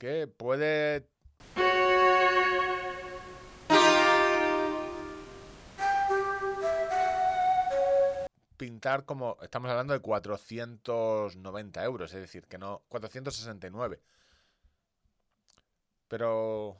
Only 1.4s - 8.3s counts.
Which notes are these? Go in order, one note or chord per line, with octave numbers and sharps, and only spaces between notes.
F#4 C#5
D#4 F4 G4
G5
G4
E5
F#5
C#5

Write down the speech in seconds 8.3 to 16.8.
pintar como, estamos hablando de 490 euros, es decir, que no, 469. Pero